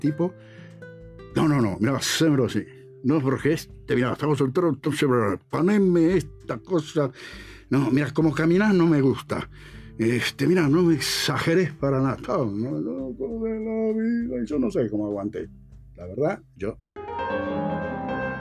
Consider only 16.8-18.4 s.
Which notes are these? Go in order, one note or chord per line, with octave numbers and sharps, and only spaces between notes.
G#4
A#4
C5
G2 C#5
E3 G#3
E2 C5
C3 G3
C2 C5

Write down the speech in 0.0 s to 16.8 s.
tipo? No, no, no, mira, hacémelo así. No, porque este, mira, estamos solteros, entonces poneme esta cosa. No, mira, como caminas no me gusta. Este, mira, no me exageres para nada. No, no, yo no sé cómo aguanté. La verdad, yo